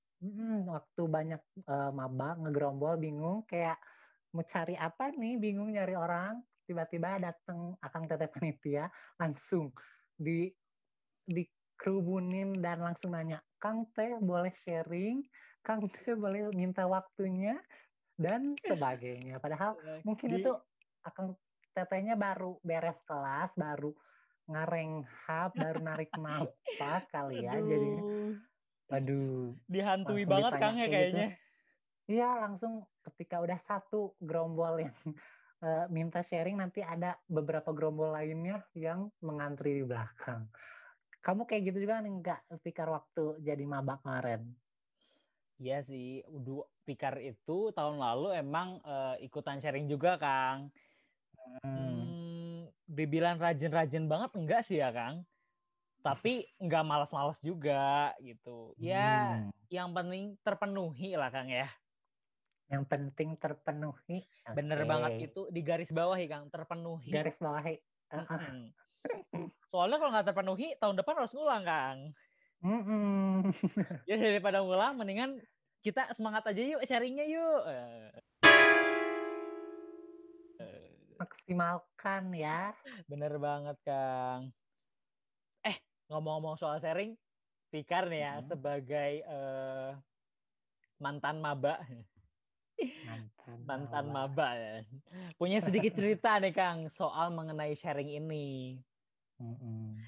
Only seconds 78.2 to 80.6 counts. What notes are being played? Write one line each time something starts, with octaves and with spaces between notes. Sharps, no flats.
E4 F4 G4 G#4 C#5 D5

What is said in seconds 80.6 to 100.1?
Maksimalkan ya. Bener banget, Kang. Eh, ngomong-ngomong soal sharing, Pikar nih ya, Mhm. sebagai eh, mantan maba, Mantan. mantan maba. ya. Punya sedikit cerita nih, Kang, soal mengenai sharing ini. Mm-mm.